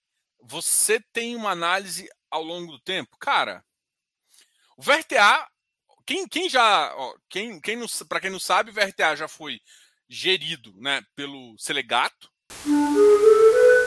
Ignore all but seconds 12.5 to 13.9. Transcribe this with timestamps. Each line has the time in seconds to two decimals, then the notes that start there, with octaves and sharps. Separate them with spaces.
12.66 D4
12.94 G#4
13.22 A4
13.52 B4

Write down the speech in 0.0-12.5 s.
você tem uma análise ao longo do tempo? Cara, o VRTA, quem, quem já, quem, quem para quem não sabe, o VRTA já foi gerido né, pelo Selegato,